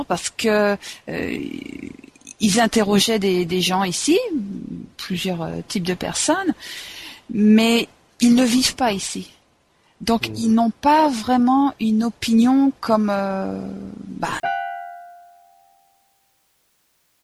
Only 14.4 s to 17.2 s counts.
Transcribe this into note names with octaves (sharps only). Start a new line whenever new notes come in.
F5 G5 F#6 B6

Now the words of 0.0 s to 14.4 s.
parce que euh, ils interrogeaient des, des, gens ici, plusieurs types de personnes, mais ils ne vivent pas ici. Donc mmh. ils n'ont pas vraiment une opinion comme bah,